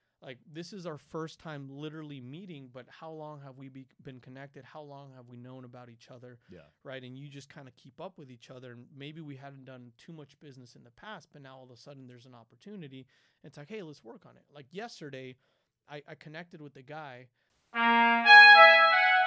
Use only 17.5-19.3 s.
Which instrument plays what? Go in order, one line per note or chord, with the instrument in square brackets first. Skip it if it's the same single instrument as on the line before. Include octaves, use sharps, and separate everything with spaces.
[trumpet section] A#3
G#5
E5
F#5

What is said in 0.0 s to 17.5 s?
Like this is our first time literally meeting, but how long have we be, been connected? How long have we known about each other? Yeah. Right. And you just kind of keep up with each other. And maybe we hadn't done too much business in the past, but now all of a sudden there's an opportunity. And it's like, hey, let's work on it. Like yesterday, I, I connected with the guy